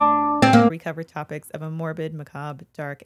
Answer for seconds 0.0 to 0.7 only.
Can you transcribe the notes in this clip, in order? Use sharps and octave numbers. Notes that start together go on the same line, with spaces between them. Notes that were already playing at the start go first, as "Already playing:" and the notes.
Already playing: D4
C4
A#3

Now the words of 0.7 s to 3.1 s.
we cover topics of a morbid, macabre, dark,